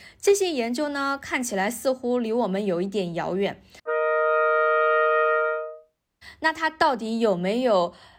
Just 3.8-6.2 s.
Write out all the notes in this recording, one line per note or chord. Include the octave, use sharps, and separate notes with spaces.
A#4 D#5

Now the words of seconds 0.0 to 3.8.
这些研究呢，看起来似乎离我们有一点遥远。